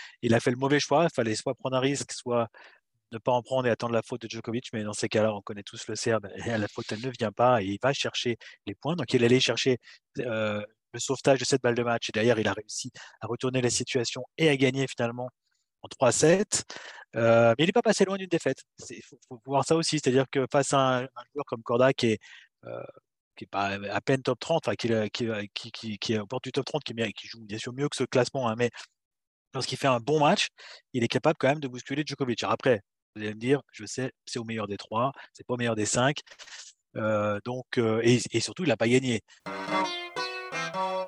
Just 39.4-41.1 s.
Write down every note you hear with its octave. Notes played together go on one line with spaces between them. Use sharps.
F#2
G2 F#3
F4
F#4 B4
E3 B3 C4
F#3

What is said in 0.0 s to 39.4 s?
Il a fait le mauvais choix. Il fallait soit prendre un risque, soit ne pas en prendre et attendre la faute de Djokovic, mais dans ces cas-là, on connaît tous le Serbe, la faute, elle ne vient pas, et il va chercher les points. Donc, il allait chercher euh, le sauvetage de cette balle de match, et derrière, il a réussi à retourner la situation et à gagner finalement en 3-7. Euh, mais il n'est pas passé loin d'une défaite. Il faut, voir ça aussi, c'est-à-dire que face à un, joueur comme Korda qui est. Euh, qui est pas à peine top 30, enfin qui, qui, est au bord du top 30, qui, joue bien sûr mieux que ce classement, hein, mais lorsqu'il fait un bon match, il est capable quand même de bousculer Djokovic. Après, vous allez me dire, je sais, c'est au meilleur des trois, c'est pas au meilleur des cinq. Euh, donc, euh, et, surtout, il n'a pas gagné